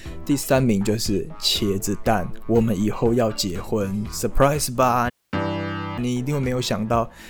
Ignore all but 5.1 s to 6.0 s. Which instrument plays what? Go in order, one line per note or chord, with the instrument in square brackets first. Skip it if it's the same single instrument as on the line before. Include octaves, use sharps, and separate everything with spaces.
[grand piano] G2 E3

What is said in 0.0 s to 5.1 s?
第三名就是茄子蛋，我们以后要结婚，surprise 吧？